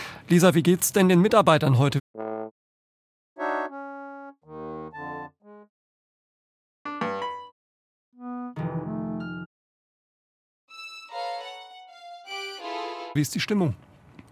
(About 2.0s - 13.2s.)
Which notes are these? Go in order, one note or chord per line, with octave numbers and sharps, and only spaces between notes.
A2
D4 D#4 F#4 C#5 E5
C#4
D#2 D#3
F2 D3 A5
G#3
D4
G2
B5
B3
F1 D#3 E3
A3
F6
E6
A4 B4 C#5 F5 A#5
F#5
F5
G4 F#6 D7
E4 F4 G#4 A4 B4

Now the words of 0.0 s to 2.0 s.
Lisa, wie geht's denn den Mitarbeitern heute?